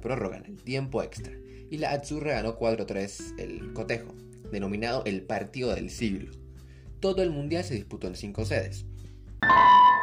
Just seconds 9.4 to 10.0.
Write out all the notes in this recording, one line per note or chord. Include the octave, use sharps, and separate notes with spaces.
A6
C6
B5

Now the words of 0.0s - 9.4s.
prórroga, en el tiempo extra. Y la Azzurra ganó 4-3 el cotejo, denominado el partido del siglo. Todo el mundial se disputó en cinco sedes.